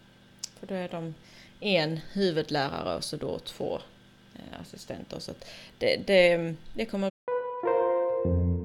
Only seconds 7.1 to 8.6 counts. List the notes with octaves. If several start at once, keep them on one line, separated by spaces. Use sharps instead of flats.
B4
F4 A#4 C5
F2